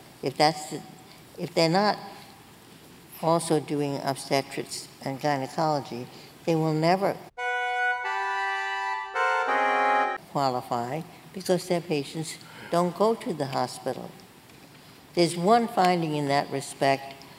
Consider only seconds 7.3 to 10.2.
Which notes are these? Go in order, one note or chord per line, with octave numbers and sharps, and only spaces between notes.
B4 F#5
G4 A5 B5
A4 A#4 C5 F#5 A5
C4 C#4 F#4 G#4 D#5 G5